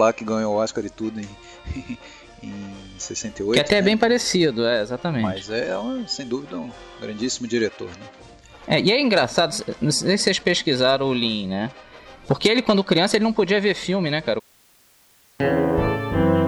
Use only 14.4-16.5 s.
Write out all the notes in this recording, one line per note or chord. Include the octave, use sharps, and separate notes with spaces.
E2 C#3 C4
A2 A4 D5
F#2 E3 C4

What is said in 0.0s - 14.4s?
lá que ganhou o Oscar e tudo em, em 68. Que até né? é bem parecido, é, exatamente. Mas é, um, sem dúvida, um grandíssimo diretor, né? É, e é engraçado, não sei se vocês pesquisaram o Lean, né? Porque ele, quando criança, ele não podia ver filme, né, cara?